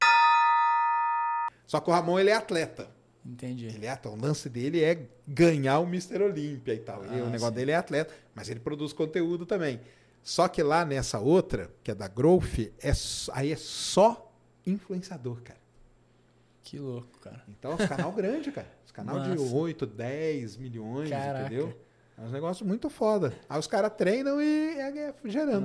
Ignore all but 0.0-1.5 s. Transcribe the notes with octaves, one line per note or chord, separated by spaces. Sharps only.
A#5 D#6 F6 A6 B6 D#7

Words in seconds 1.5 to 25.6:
Só que o Ramon ele é atleta. Entendi. Ele é atleta. O lance dele é ganhar o Mr. Olímpia e tal. E Ah, o negócio sim. dele é atleta, mas ele produz conteúdo também. Só que lá nessa outra, que é da Growth, é, aí é só influenciador, cara. Que louco, cara. Então, é um canal grande, cara. Os canal de Massa. 8, 10 milhões, Caraca. entendeu? É um negócio muito foda. Aí os caras treinam e é, é gerando.